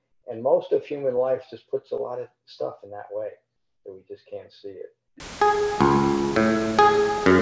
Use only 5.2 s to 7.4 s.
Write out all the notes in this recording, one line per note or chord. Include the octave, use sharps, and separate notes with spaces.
G#4
C#2
A2
G#4
F#2